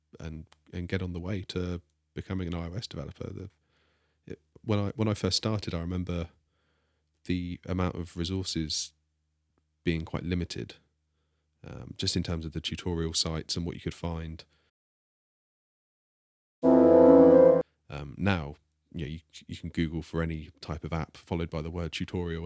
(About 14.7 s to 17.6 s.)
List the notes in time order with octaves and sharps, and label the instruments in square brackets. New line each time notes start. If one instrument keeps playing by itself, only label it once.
[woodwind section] F2 E3 [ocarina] C4
[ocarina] C#4
C5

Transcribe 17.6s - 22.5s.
Um, now, you, you you can Google for any type of app followed by the word tutorial,